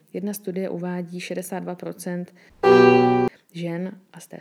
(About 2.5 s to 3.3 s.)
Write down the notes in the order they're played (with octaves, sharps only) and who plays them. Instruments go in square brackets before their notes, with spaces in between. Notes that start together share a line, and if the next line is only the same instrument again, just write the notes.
[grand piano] B2 F#3 B3 F#4 B4 [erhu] G4